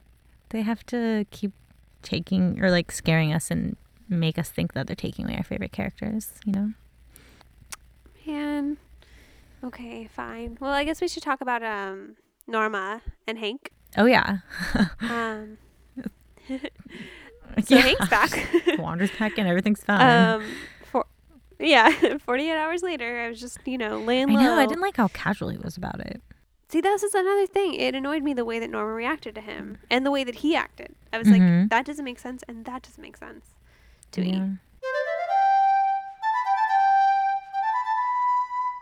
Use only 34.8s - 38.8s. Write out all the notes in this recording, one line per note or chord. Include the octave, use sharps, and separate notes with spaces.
C5
D5
E5
F5
G5
A5
B5
G5
A5
G5
G5
A5
B5
A5
B5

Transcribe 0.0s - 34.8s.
They have to keep taking or like scaring us and make us think that they're taking away our favorite characters. You know? Man. Okay, fine. Well, I guess we should talk about um Norma and Hank. Oh yeah. Um so so Hank's back. Wander's back and everything's fine. um for yeah, 48 hours later, I was just, you know, laying I know. I didn't like how casual he was about it. See, that was another thing. It annoyed me the way that Norma reacted to him and the way that he acted. I was Mhm. like, that doesn't make sense and that doesn't make sense to me.